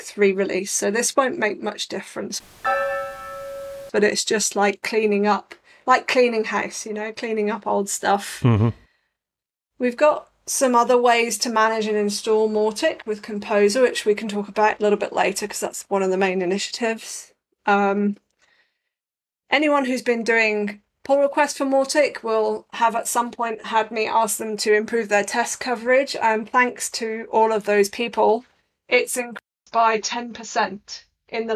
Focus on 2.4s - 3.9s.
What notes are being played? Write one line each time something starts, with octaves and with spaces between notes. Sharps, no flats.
C#5 G5 E6 A6